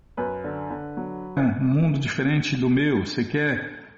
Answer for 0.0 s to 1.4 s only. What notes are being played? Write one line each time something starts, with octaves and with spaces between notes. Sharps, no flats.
F#2 B4
D3
D3
F#3